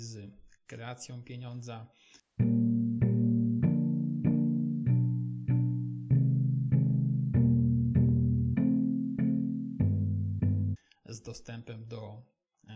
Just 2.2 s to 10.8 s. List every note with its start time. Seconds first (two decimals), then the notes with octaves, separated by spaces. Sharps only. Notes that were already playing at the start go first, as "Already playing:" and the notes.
2.39 A#2 G3 A#3
3.01 A#2 G3 A#3
3.62 D3 F3 A#3 D4
4.24 D3 F3 A#3 D4
4.86 B2 F#3 B3 D4
5.48 B2 F#3 B3 D4
6.10 C3 D#3 G#3
6.72 C3 D#3 G#3
7.34 E2 B2 G3 A#3
7.95 E2 B2 G3 A#3
8.57 C#3 F3 A3 C4
9.18 C#3 F3 A3 C4
9.80 G2 D#3 G#3 B3
10.42 G2 D#3 G#3 B3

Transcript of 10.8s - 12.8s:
z dostępem do